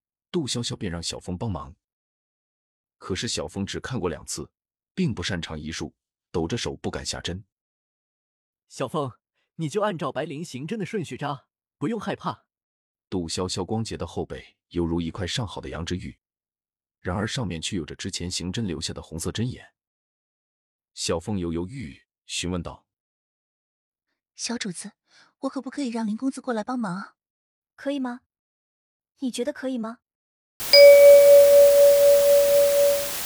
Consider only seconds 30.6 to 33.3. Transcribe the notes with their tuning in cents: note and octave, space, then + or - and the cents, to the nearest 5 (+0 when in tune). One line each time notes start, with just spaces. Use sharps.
C#5 +45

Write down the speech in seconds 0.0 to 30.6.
杜潇潇便让小峰帮忙，可是小峰只看过两次，并不擅长医术，抖着手不敢下针。小峰，你就按照白灵刑侦的顺序扎，不用害怕。杜潇潇光洁的后背犹如一块上好的羊脂玉。然而上面却有着之前刑侦留下的红色针眼。小凤犹犹豫豫询问道：“小主子，我可不可以让林公子过来帮忙？可以吗？你觉得可以吗？”